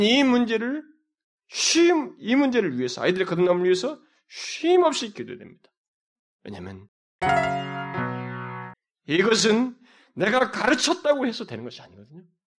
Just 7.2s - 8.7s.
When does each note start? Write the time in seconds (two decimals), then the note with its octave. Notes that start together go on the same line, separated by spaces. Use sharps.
7.22 F#3 F#5
7.26 C#3 F5
7.36 E5
7.43 F5
7.94 B2 F#3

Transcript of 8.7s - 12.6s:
이것은 내가 가르쳤다고 해서 되는 것이 아니거든요.